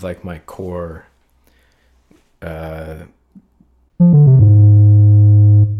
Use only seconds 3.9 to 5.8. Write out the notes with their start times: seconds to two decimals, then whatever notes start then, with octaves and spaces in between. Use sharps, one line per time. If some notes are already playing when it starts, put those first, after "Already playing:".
4.00 F3
4.13 D3
4.26 C3
4.39 G#2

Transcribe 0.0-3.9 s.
like my core uh